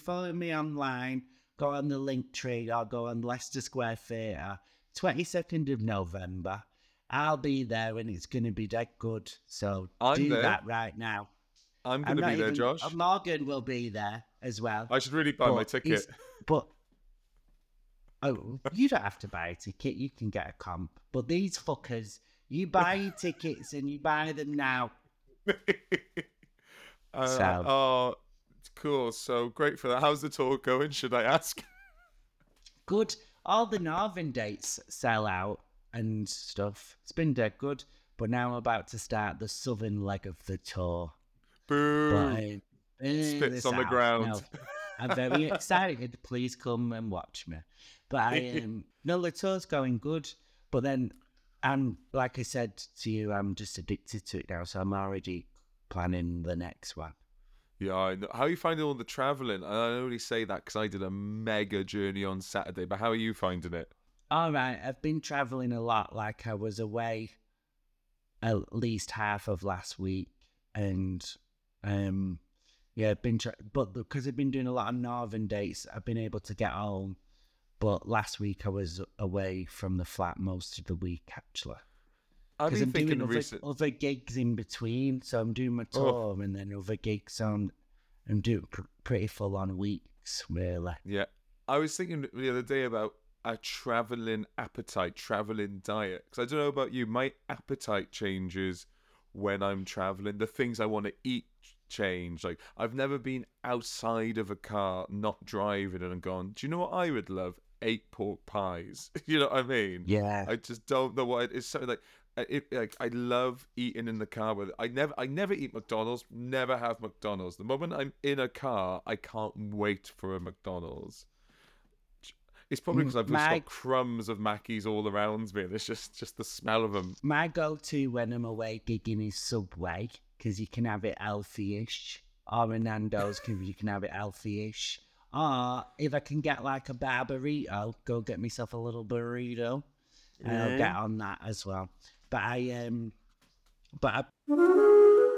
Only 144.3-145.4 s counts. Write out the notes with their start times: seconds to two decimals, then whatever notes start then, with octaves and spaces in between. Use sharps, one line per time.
144.48 D4
144.57 F4
144.66 F#4
144.75 G#4
145.18 B4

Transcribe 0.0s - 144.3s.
follow me online, go on the link tree or go on Leicester Square Theatre, 22nd of November. I'll be there and it's going to be dead good. So I'm do there. that right now. I'm going to be there, even- Josh. uh, Morgan will be there as well. I should really buy my ticket. But oh, you don't have to buy a ticket. You can get a comp. But these fuckers, you buy your tickets and you buy them now. Uh, So- Oh, cool. So great for that. How's the tour going, should I ask? Good. All the northern dates sell out and stuff. It's been dead good. But now I'm about to start the southern leg of the tour. Boo. But, Spits on the ground. No, I'm very excited. Please come and watch me. But I um, no, the tour's going good. But then I'm like I said to you, I'm just addicted to it now. So I'm already planning the next one. Yeah, I know. How are you finding all the travelling? I only say that because I did a mega journey on Saturday, but how are you finding it? All right, I've been traveling a lot. Like I was away at least half of last week, and um, yeah, I've been. Tra- but because I've been doing a lot of northern dates, I've been able to get home. But last week I was away from the flat most of the week actually. I've Because been I'm doing thinking other, recent. other gigs in between, so I'm doing my oh. tour and then other gigs. So I'm, doing pr- pretty full on weeks, really. Yeah. I was thinking the other day about a traveling appetite, traveling diet. Because I don't know about you, my appetite changes when I'm traveling. The things I want to eat change. Like, I've never been outside of a car, not driving, and gone, do you know what I would love? Eight pork pies. you know what I mean? Yeah. I just don't know what it is. Something like. It, like I love eating in the car with I never I never eat McDonald's never have McDonald's the moment I'm in a car I can't wait for a McDonald's it's probably because I've just got crumbs of Mackies all around me and it's just just the smell of them My go-to when I'm away gigging is Subway because you can have it healthy-ish, or Nando's because you can have it healthy-ish. Or if I can get like a bar burrito, go get myself a little burrito, and I'll get on that as well. But I um, but I've